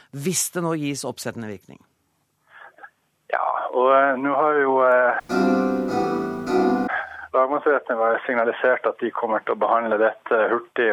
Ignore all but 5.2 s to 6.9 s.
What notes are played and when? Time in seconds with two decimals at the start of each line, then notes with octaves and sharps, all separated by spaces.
5.29 B2 G3 C4 D4 F4
5.88 A2 E3 G3 B3
6.47 C2 B2 B3 D4 F4